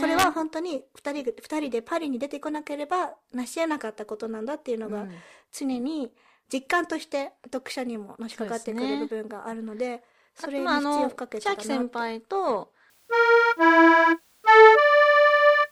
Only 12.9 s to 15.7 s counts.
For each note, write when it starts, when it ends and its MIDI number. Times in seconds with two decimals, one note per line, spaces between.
13.12 13.52 70
13.59 14.12 64
14.46 14.75 69
14.76 15.63 74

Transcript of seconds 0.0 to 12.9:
これは本当に二人、二人でパリに出てこなければ成し得なかったことなんだっていうのがうん常に実感として読者にものしかかってくる部分があるので、それにまあ、あの必要不可、欠だな千秋先輩と